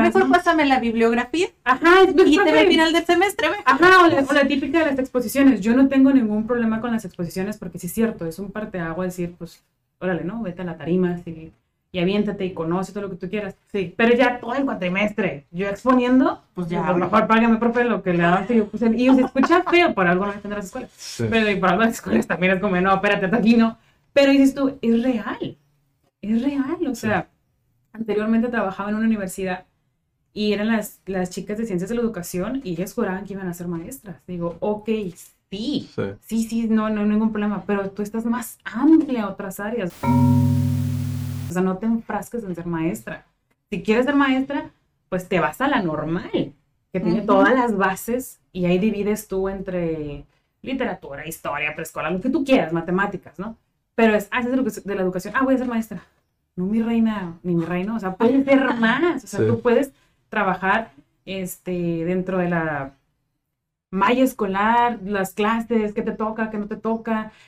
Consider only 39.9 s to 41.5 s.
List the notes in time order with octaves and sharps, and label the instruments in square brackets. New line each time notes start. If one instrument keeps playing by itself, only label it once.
[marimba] G2 C#3 A#3 B3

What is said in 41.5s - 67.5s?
o sea, no te enfrasques en ser maestra. Si quieres ser maestra, pues te vas a la normal, que tiene todas las bases y ahí divides tú entre literatura, historia, preescolar, lo que tú quieras, matemáticas, ¿no? Pero es, ah, es de, lo que- de la educación, ah, voy a ser maestra. No mi reina, ni mi reino, o sea, puedes ser más, o sea, Sí. tú puedes trabajar este, dentro de la malla escolar, las clases, qué te toca, qué no te toca,